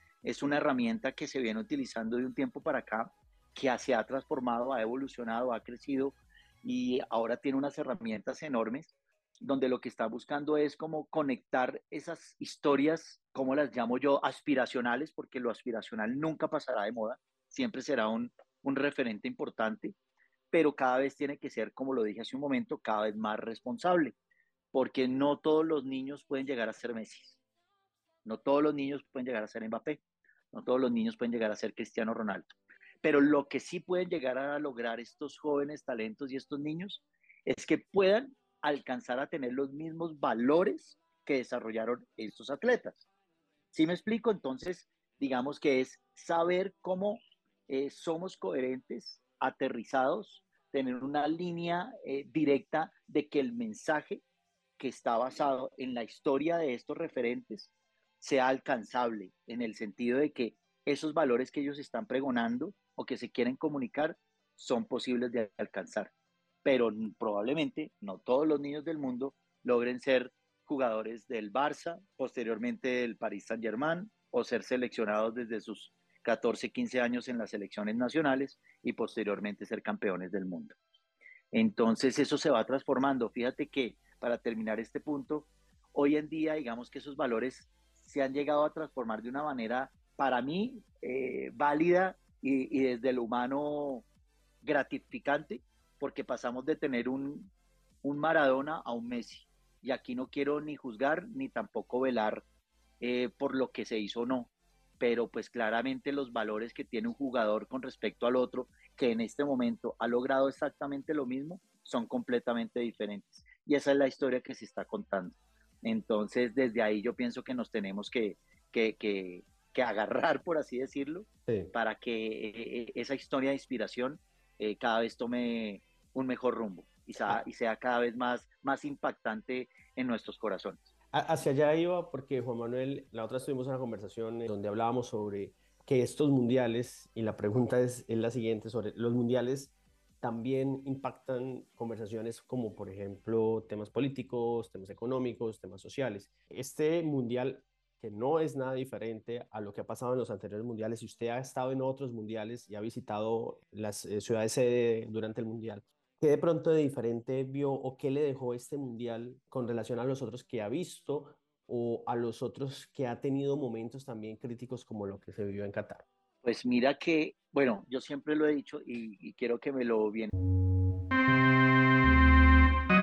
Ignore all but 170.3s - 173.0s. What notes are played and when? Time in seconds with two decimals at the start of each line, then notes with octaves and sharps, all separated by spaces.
170.33 F#2
171.11 C4
171.28 C3
172.04 D2
172.90 F#3 D#5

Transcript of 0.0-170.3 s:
es una herramienta que se viene utilizando de un tiempo para acá, que se ha transformado, ha evolucionado, ha crecido y ahora tiene unas herramientas enormes donde lo que está buscando es como conectar esas historias, como las llamo yo, aspiracionales, porque lo aspiracional nunca pasará de moda, siempre será un, un referente importante, pero cada vez tiene que ser, como lo dije hace un momento, cada vez más responsable, porque no todos los niños pueden llegar a ser Messi, no todos los niños pueden llegar a ser Mbappé, no todos los niños pueden llegar a ser Cristiano Ronaldo, pero lo que sí pueden llegar a lograr estos jóvenes talentos y estos niños es que puedan alcanzar a tener los mismos valores que desarrollaron estos atletas. ¿Sí me explico? Entonces, digamos que es saber cómo eh, somos coherentes, aterrizados, tener una línea eh, directa de que el mensaje que está basado en la historia de estos referentes sea alcanzable, en el sentido de que esos valores que ellos están pregonando o que se quieren comunicar son posibles de alcanzar. Pero probablemente no todos los niños del mundo logren ser jugadores del Barça, posteriormente del Paris Saint-Germain, o ser seleccionados desde sus 14, 15 años en las selecciones nacionales y posteriormente ser campeones del mundo. Entonces eso se va transformando. Fíjate que para terminar este punto, hoy en día digamos que esos valores se han llegado a transformar de una manera para mí eh, válida y, y, desde lo humano gratificante, porque pasamos de tener un, un Maradona a un Messi. Y aquí no quiero ni juzgar ni tampoco velar eh, por lo que se hizo o no, pero pues claramente los valores que tiene un jugador con respecto al otro, que en este momento ha logrado exactamente lo mismo, son completamente diferentes. Y esa es la historia que se está contando. Entonces, desde ahí yo pienso que nos tenemos que, que, que, que agarrar, por así decirlo, sí. para que eh, esa historia de inspiración eh, cada vez tome un mejor rumbo y sea, cada vez más, más impactante en nuestros corazones. Hacia allá iba porque Juan Manuel, la otra tuvimos una conversación donde hablábamos sobre que estos mundiales, y la pregunta es, es la siguiente, sobre los mundiales también impactan conversaciones como por ejemplo temas políticos, temas económicos, temas sociales. Este mundial que no es nada diferente a lo que ha pasado en los anteriores mundiales, si usted ha estado en otros mundiales y ha visitado las eh, ciudades durante el mundial, ¿Qué de pronto de diferente vio o qué le dejó este mundial con relación a los otros que ha visto o a los otros que ha tenido momentos también críticos como lo que se vivió en Qatar? Pues mira que, bueno, yo siempre lo he dicho y, quiero que me lo bien